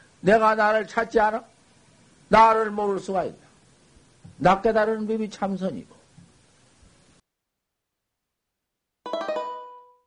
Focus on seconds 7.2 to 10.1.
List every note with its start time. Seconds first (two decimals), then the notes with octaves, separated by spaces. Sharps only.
9.06 B4
9.13 E5
9.21 G4
9.28 D#5
9.36 B4